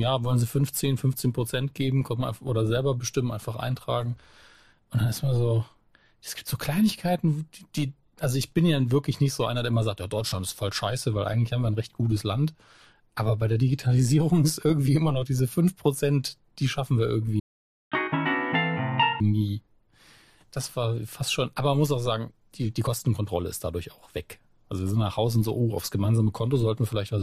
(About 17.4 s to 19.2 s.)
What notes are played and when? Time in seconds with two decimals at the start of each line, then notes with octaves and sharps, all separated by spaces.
17.93 D#4 F#4 G#4
18.12 D#3 C#4 E4
18.26 B3 C#4 D4 E4 F#4
18.52 E3 C4 A4 F5
18.76 A2 C3
18.99 A#4 A5 A#5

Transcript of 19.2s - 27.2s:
nie. Das war fast schon, aber man muss auch sagen, die, die Kostenkontrolle ist dadurch auch weg. Also wir sind nach Hause und so, oh, aufs gemeinsame Konto sollten wir vielleicht was